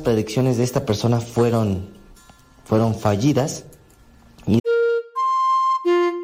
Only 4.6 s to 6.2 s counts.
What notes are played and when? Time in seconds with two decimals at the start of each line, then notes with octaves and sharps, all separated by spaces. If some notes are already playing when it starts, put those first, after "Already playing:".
4.65 A#4
5.16 C6
5.85 F4